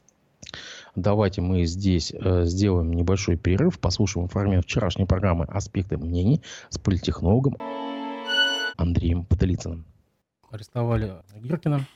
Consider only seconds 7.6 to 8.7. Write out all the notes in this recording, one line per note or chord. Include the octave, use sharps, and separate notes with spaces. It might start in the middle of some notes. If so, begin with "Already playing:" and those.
Already playing: A#3 C#4 E4 A4
F#6